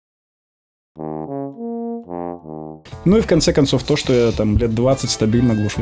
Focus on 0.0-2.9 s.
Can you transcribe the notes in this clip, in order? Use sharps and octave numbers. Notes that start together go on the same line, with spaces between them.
D#2
C#3
A#3
F2
D#2